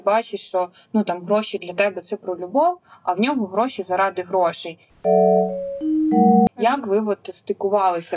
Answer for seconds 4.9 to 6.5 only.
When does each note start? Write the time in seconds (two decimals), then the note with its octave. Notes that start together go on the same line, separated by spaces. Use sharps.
5.04 F#3 A4 D5 E5 F#5
5.49 C#5
5.81 D#4
6.11 F#3 G3 A3 A#4 F#5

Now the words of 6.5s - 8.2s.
Як ви от стикувалися